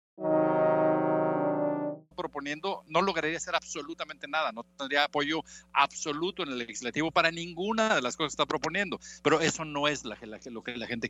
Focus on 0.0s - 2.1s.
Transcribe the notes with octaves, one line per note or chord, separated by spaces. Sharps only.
C3 D#3 F#3 D#4 D#5
D4 D5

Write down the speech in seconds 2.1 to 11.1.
proponiendo no lograría hacer absolutamente nada, no tendría apoyo absoluto en el legislativo para ninguna de las cosas que está proponiendo, pero eso no es la, lo que la gente